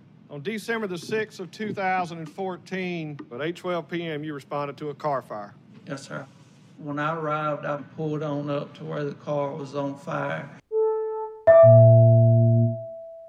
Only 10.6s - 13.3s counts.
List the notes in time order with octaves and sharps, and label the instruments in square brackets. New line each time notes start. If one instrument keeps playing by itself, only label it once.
[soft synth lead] A4
[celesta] E5 [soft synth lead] D6
[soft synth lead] A#2